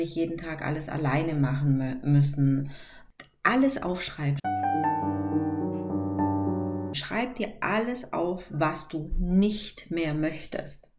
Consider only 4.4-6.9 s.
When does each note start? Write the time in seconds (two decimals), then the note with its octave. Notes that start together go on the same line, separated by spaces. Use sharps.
4.44 G2 F#5
4.63 G5
4.74 D#3
4.84 A5
5.02 G2
5.32 D#3
5.61 F#3
5.90 G2
6.19 G2 A5
6.47 F#3